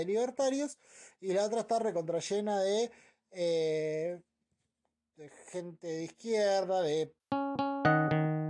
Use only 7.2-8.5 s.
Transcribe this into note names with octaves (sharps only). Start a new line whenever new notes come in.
C#4
C#4
D#3 D#5 F#5
D#3